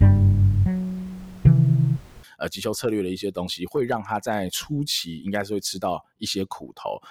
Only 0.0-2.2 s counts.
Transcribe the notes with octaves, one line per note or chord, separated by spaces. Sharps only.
F#1 G2 G3
F#3
C3 D#3 E3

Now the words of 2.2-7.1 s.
呃击球策略的一些东西，会让他在初期应该是会吃到一些苦头。